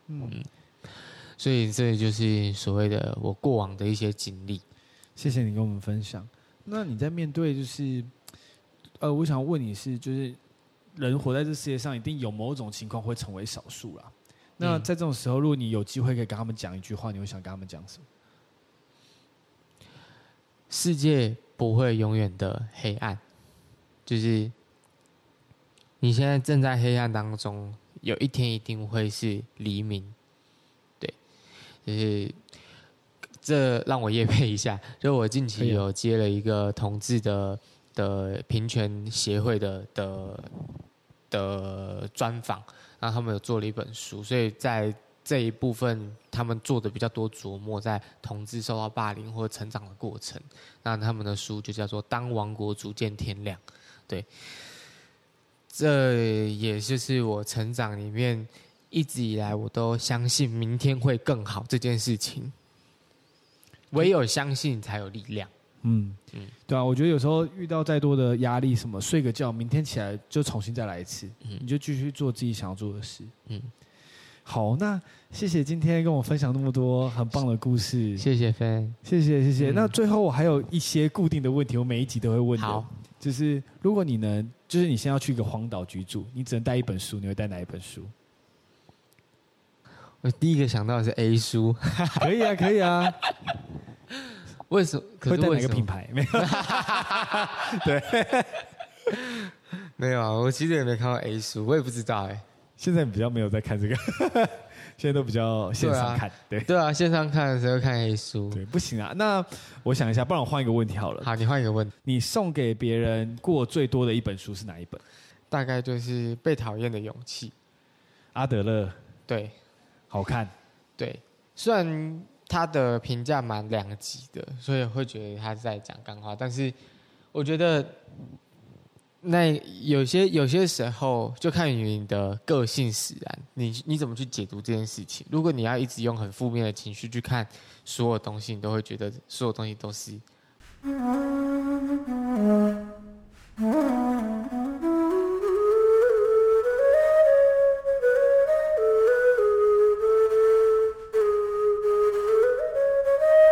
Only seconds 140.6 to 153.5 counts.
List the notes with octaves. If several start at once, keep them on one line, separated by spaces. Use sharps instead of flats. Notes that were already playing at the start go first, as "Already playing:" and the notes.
C#4
B3
C#4
B3
G#3
A3
D#4
C#4
B3
A3
C#4
B3
C#4
E4
F#4
G#4
F#4
G#4
A4
B4
A4
G#4
A4
B4
C#5
D#5
C#5
C#5
B4
C#5
D#5
A4
B4
G#4
A4
A4
A4
G#4
G#4
G#4
A4
B4
D#5
C#5
C#5
D#5